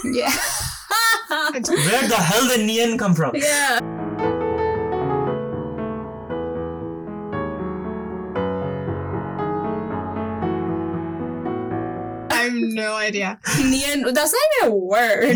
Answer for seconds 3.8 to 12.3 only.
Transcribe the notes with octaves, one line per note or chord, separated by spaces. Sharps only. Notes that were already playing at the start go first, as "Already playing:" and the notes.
Already playing: A1 E3 A3
G#2
A4
E2 B4
A4
E1
A4
E1 A4
F#4
C#3
G#4
A3 B4
D#2
A3
A3
E2 B4
E2
E2
G#3
D#2 C#5
F#3
A3
F#3
F#2 B4
C#3
F#1
F#1
D#3 G#4
A3
F#2
A3
E3 F#4
E3
E3
B3
A2 F#4
A1
A1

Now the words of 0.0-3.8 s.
Yeah. Where the hell did Nian come from? Yeah.